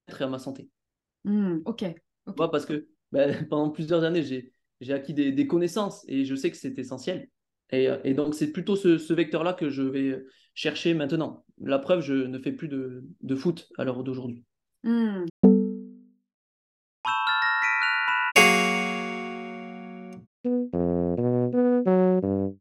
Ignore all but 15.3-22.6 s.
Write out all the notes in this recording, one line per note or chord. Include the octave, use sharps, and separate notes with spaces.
G3 B3 A4
A5 B5 C#6 E6 G6 E7
F6 A6
F6 A#6
B6 D7 D#7
F6 F#6 F7
B5 F#6 E7
F#3 A#3 G#4 C#5
B3
F2
B2
B3
F#3
G2